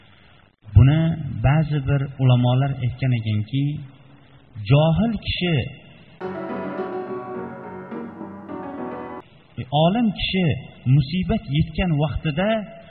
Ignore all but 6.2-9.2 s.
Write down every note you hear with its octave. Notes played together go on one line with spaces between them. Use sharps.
F#2 C#3 G3 F#4
E4
F#2 C#3 G3 B3
D4
B2 G3 F#4
F#4
B2 G3
F#2 C#3 F#3 A#3
F#2 C#3 F#3
G2 E3 G3 A#3
G2 E3 G3
E2 B2 F#3 D4
C#4
E2 B2 F#3 B3
B3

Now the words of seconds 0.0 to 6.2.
Buni ba'zi bir ulamolar aytgan ekanki johil kishi